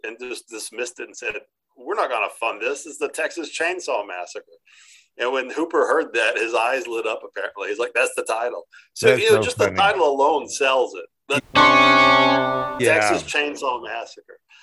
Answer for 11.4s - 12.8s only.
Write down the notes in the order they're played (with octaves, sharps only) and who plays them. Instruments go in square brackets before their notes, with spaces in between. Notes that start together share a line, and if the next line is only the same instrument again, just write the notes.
[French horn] C3 [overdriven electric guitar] C#4 [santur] D4 C6 [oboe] C#6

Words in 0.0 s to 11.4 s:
and just dismissed it and said, We're not going to fund this. It's the Texas Chainsaw Massacre. And when Hooper heard that, his eyes lit up, apparently. He's like, That's the title. So, That's you know, so just funny. the title alone sells it. The